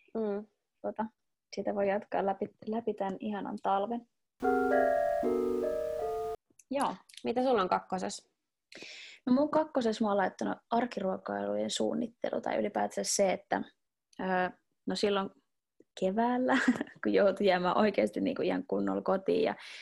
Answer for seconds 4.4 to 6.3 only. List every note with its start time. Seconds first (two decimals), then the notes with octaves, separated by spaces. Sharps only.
4.42 C4 G4 G#4 A#4 F#5 F6
4.71 D5 E5 F5 G#6 A#6
5.23 B3 D4 F#4 A4 A#4
5.62 A#4 D5 D#5
5.99 A4 F5